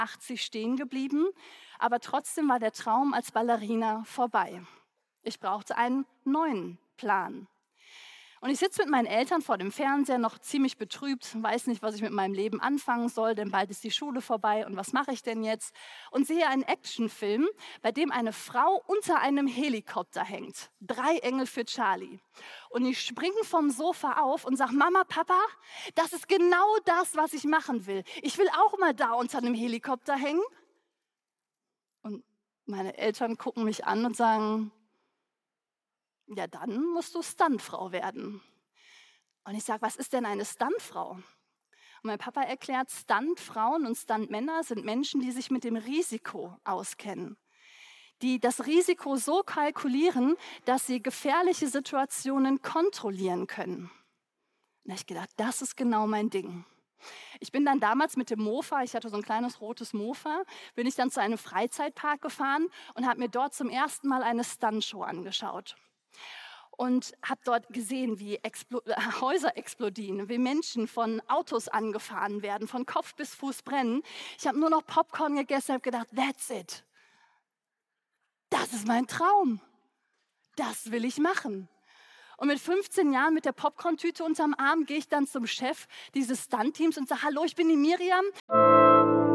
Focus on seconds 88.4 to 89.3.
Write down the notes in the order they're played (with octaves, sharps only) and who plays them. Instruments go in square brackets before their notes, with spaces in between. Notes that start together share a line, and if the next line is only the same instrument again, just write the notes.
[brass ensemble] A2 E3 A3 D4 C5 E5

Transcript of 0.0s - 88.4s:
stehen geblieben, aber trotzdem war der Traum als Ballerina vorbei. Ich brauchte einen neuen Plan. Und ich sitze mit meinen Eltern vor dem Fernseher noch ziemlich betrübt, weiß nicht, was ich mit meinem Leben anfangen soll, denn bald ist die Schule vorbei und was mache ich denn jetzt? Und sehe einen Actionfilm, bei dem eine Frau unter einem Helikopter hängt. Drei Engel für Charlie. Und ich springe vom Sofa auf und sage, Mama, Papa, das ist genau das, was ich machen will. Ich will auch mal da unter einem Helikopter hängen. Und meine Eltern gucken mich an und sagen, ja, dann musst du Stuntfrau werden. Und ich sage, was ist denn eine Stuntfrau? Und mein Papa erklärt, Stuntfrauen und Stuntmänner sind Menschen, die sich mit dem Risiko auskennen. Die das Risiko so kalkulieren, dass sie gefährliche Situationen kontrollieren können. Und ich gedacht, das ist genau mein Ding. Ich bin dann damals mit dem Mofa, ich hatte so ein kleines rotes Mofa, bin ich dann zu einem Freizeitpark gefahren und habe mir dort zum ersten Mal eine Stuntshow angeschaut und habe dort gesehen, wie Explo Häuser explodieren, wie Menschen von Autos angefahren werden, von Kopf bis Fuß brennen. Ich habe nur noch Popcorn gegessen und habe gedacht, that's it. Das ist mein Traum. Das will ich machen. Und mit 15 Jahren mit der Popcorn-Tüte unterm Arm gehe ich dann zum Chef dieses Stunt-Teams und sage, hallo, ich bin die Miriam